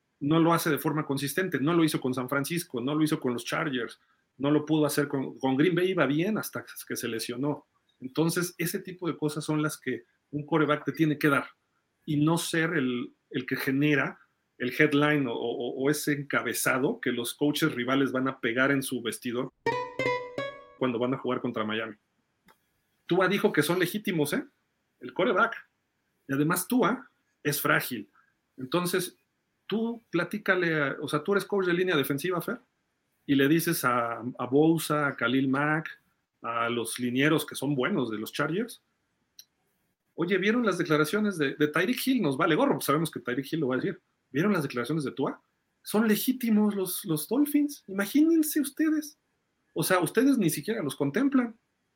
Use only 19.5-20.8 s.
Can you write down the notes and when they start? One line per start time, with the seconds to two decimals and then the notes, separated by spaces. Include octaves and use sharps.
19.66 A#4
19.72 B4
19.99 C5
20.06 B4
20.38 C#5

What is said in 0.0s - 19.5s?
no lo hace de forma consistente, no lo hizo con San Francisco, no lo hizo con los Chargers, no lo pudo hacer con, Green Bay, iba bien hasta que se lesionó. Entonces, ese tipo de cosas son las que un coreback te tiene que dar y no ser el, que genera el headline o, ese encabezado que los coaches rivales van a pegar en su vestidor